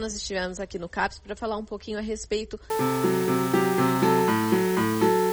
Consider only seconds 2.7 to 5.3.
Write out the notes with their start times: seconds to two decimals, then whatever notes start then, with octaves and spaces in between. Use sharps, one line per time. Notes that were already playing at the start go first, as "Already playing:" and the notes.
Already playing: A4
2.79 C3
3.04 F#3
3.28 C3
3.53 F#3 G4
3.78 C3
4.02 F#3 A4
4.28 A2
4.52 F#3
4.77 A2
5.01 F#3 A4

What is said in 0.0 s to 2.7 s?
nós estivemos aqui no CAPS para falar um pouquinho a respeito